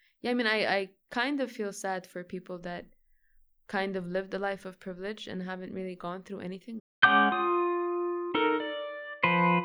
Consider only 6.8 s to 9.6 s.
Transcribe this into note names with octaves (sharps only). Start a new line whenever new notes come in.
G#3 C#4 F#5 D6 G6
F4 D#6
D#4 A4 A#4
D5
F3 B4 C5